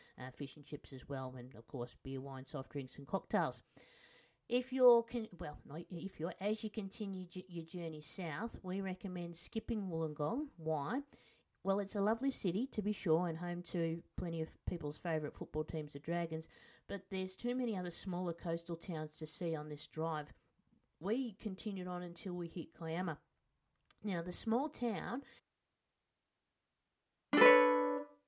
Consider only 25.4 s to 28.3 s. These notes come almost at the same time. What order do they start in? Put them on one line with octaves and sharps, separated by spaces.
D4 A4 B4 C#5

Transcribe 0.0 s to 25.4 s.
uh, fish and chips as well, and of course, beer, wine, soft drinks, and cocktails. If you're con- well, no, if you're as you continue j- your journey south, we recommend skipping Wollongong. Why? Well, it's a lovely city to be sure, and home to plenty of people's favourite football teams, the Dragons. But there's too many other smaller coastal towns to see on this drive. We continued on until we hit Kiama. Now, the small town,